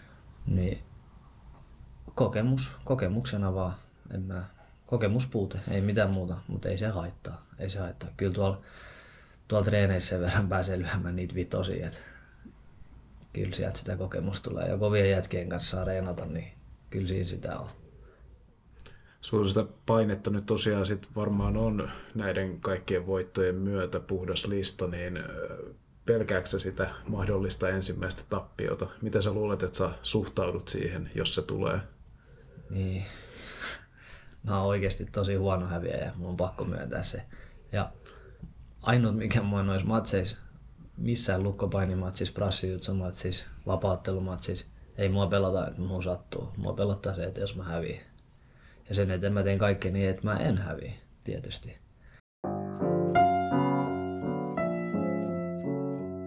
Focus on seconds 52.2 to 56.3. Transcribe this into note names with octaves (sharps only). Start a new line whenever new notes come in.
G1
G2 D3 F3
F#2 F5
C#3 F#3 B3
F#2
D3 F#3 B3
A#1 E5
G#2 F3 G#3 C#4
F2
C#3 F#3 A3 C#4
F#2